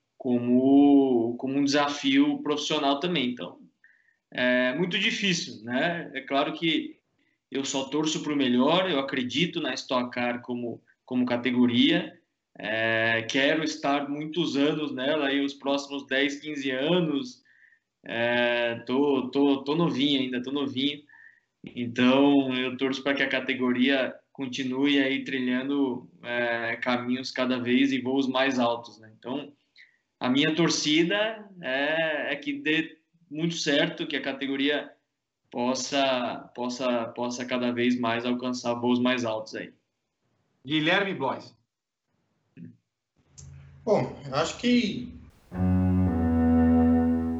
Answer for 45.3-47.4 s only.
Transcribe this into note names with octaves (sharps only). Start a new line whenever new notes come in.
F#2
E2